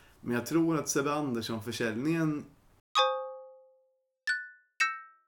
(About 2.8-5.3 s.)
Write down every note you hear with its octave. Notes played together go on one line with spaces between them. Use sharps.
C5 G#5 C#6 D#6
F#6 A6
E6 G6 A#6 C#7 E7